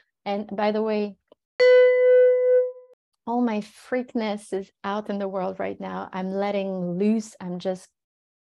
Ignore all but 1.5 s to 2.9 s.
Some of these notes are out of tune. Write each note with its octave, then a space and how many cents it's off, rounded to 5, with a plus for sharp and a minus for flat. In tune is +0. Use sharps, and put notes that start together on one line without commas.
B4 +25